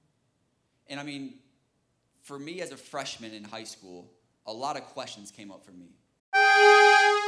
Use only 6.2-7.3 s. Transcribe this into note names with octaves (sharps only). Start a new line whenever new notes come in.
G#4 G5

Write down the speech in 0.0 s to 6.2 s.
And I mean, for me as a freshman in high school, a lot of questions came up for me.